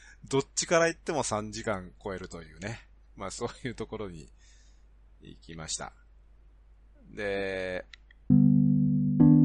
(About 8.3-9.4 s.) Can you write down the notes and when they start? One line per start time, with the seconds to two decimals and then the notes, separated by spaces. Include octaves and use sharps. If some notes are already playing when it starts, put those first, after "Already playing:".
Already playing: D3 G3 B3
9.20 D#3 B3 D4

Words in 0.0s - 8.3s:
どっちから行っても3時間超えるというね。まあそういうところに行きました。で、